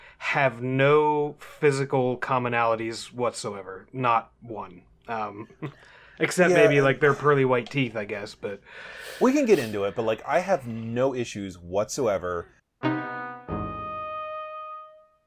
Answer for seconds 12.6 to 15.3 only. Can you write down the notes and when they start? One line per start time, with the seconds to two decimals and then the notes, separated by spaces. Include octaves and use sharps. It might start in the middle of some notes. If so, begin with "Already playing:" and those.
12.83 C3 B3 D#4
13.49 A1 E2 G#2 D#5